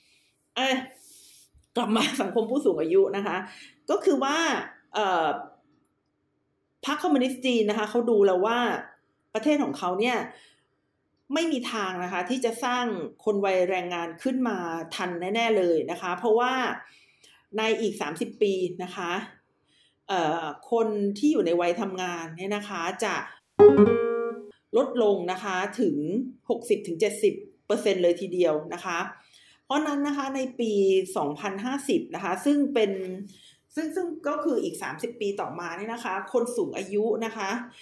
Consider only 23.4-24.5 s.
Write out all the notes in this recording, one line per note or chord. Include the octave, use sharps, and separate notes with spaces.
G#4
C#4
G#3
A#3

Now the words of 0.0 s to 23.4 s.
เออกลับมาสังคมผู้สูงอายุนะคะก็คือว่าเอ่อพรรคคอมมิวนิสต์จีนนะคะเขาดูแล้วว่าประเทศของเขาเนี่ยไม่มีทางนะคะ ที่จะสร้างคนวัยแรงงานขึ้นมาทันแน่ ๆ เลยนะคะ เพราะว่าในอีกสามสิบปีนะคะคนที่อยู่ในวัยทำงานเนี่ยนะคะจะ